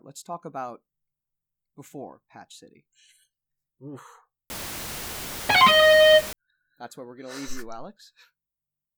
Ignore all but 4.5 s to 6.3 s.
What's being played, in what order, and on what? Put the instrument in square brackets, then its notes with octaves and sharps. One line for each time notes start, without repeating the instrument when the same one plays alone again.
[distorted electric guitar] G#5
F#5
C6
D#5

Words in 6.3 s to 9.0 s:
That's where we're gonna leave you, Alex.